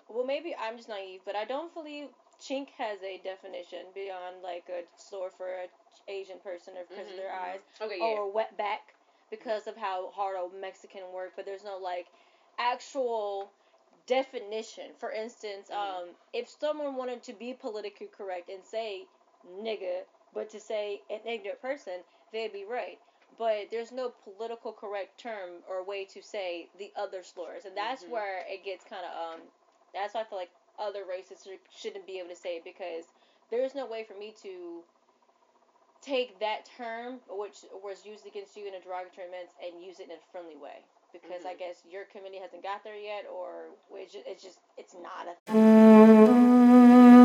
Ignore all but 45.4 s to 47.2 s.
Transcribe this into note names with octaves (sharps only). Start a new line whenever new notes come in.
A3
B3